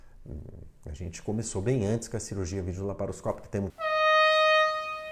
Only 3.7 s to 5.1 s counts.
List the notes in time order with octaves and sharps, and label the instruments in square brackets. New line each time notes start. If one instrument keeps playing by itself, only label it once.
[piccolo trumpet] D#5